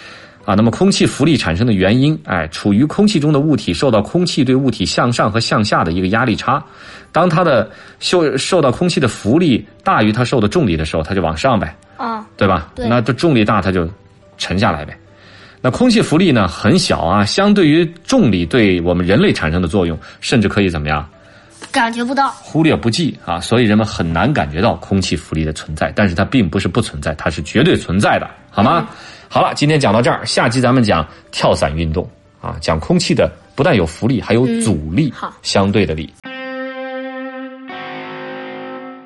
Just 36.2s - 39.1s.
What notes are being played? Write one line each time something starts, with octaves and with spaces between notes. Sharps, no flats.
C4
C4 F#4